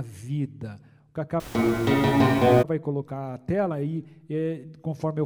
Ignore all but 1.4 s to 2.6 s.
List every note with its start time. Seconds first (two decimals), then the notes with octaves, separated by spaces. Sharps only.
1.55 A#2
1.87 C#3
2.04 C#3
2.20 C3
2.41 B2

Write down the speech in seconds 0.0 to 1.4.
vida. O Cacá